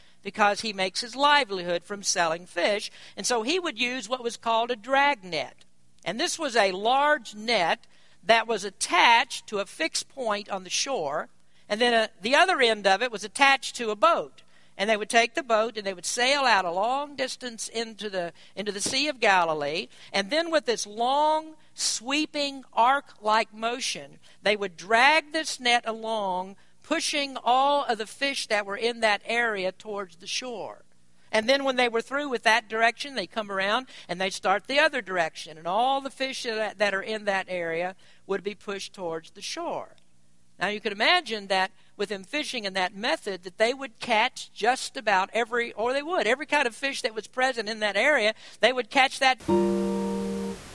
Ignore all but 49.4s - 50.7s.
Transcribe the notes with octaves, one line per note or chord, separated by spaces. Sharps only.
G3 F4 A#4 A#5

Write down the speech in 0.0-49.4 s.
because he makes his livelihood from selling fish. And so he would use what was called a drag net. And this was a large net that was attached to a fixed point on the shore, and then a, uh, the other end of it was attached to a boat and they would take the boat and they would sail out a long distance into the into the Sea of Galilee, and then with this long sweeping arc-like motion, they would drag this net along, pushing all of the fish that were in that area towards the shore. And then when they were through with that direction, they come around and they start the other direction, and all the fish that are in that area would be pushed towards the shore. Now you could imagine that with them fishing in that method that they would catch just about every, or they would, every kind of fish that was present in that area, they would catch that